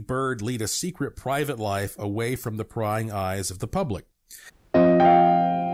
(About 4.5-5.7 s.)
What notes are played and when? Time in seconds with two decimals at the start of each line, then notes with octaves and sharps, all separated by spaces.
4.74 F3 C4 F4 D#5
5.00 G5
5.05 F5